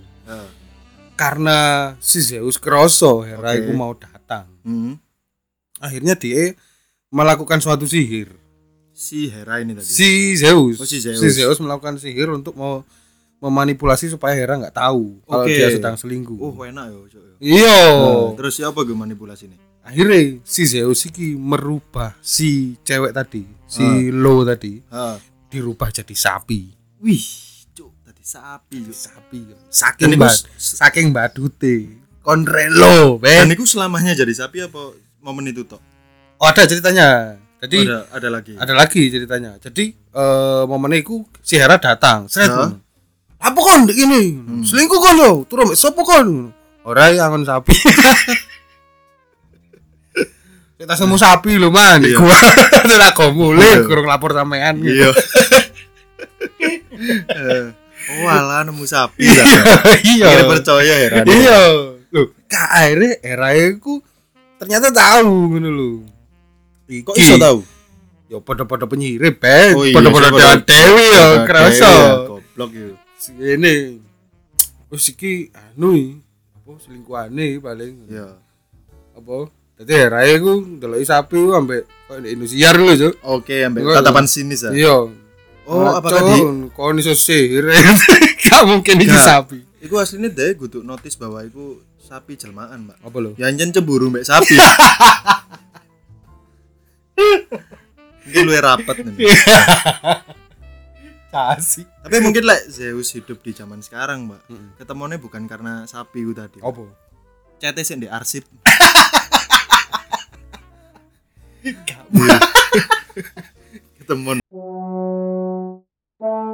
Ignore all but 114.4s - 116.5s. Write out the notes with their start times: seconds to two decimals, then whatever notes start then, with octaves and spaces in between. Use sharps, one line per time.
114.54 F#3
116.22 A3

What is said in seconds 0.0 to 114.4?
ah. Karena si Zeus kroso Hera iku mau datang. Hmm. Akhirnya dia melakukan suatu sihir. Si Hera ini tadi. Si Zeus. Oh, si Zeus. melakukan sihir untuk mau memanipulasi supaya Hera nggak tahu kalau Oke. dia sedang selingkuh. Oh, enak yo. Iya. Nah, terus siapa gue manipulasi nih? Akhirnya si Zeus iki merubah si cewek tadi, si Ah. Lo tadi Ah. dirubah jadi sapi. Wih, cuk, tadi sapi Cuk. sapi yo. Saking s- saking badute kon relo dan ben itu selamanya jadi sapi apa momen itu toh oh ada ceritanya jadi ada ada lagi ada lagi ceritanya jadi eh momennya itu si Hera datang seret Hah? Apa kon ini? Selingkuh kon lo turun mek kon. Ora ya kon sapi kita semua sapi lo man. Iya. gua aku mulai Iya. kurang lapor sampean. Iya. Eh, oh alah nemu sapi. Iya. Akhirnya percaya ya iya. Lho kak akhirnya era ku ternyata tahu ngono lho. Kok iso tahu? Ya penyirip Oh iya, pada-pada sih, dewa pada- dewi ya kerasa ya, goblok itu ini wis iki anu apa selingkuhane paling. Iya. Apa dadi rae ku ndeloki sapi ku ambek kok di Indosiar lho cuk. Oke ambek tatapan sinis ya? Iya. Oh Nah, apakah Cuk, di kon iso sihir? Gak mungkin iki sapi. Iku aslinya deh kudu notis bahwa iku sapi jelmaan, Mbak. apa lho? Ya anjen cemburu mbek sapi. Mungkin lu rapat nih. Kasih Tapi mungkin lah Zeus hidup di zaman sekarang, Mbak. Mm. Ketemuannya bukan karena sapi itu tadi. apa Chatnya sih di arsip. Ketemuan,